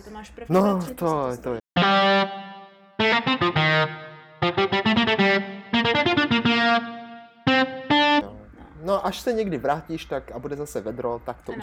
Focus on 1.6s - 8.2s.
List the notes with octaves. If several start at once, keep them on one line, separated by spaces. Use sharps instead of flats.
F3
G3
A3
A#3
C4
F3
D#3
F3
G3
G3
A3
A#3
A3
G3
A#3
A#3
D4
F4
D4
A#3
A#3
C4
D4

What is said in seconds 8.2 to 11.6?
jo. No. No, až se někdy vrátíš tak a bude zase vedro, tak to Ano.